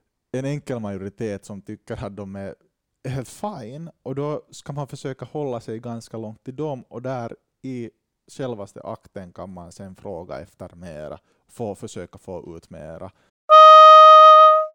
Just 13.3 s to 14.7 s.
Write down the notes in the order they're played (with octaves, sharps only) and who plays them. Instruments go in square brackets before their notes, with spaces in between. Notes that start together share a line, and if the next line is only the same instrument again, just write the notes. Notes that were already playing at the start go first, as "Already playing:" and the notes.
[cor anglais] D#5